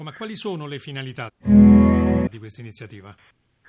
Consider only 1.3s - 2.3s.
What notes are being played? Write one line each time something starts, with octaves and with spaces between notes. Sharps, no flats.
E2 B2 F#3 G#3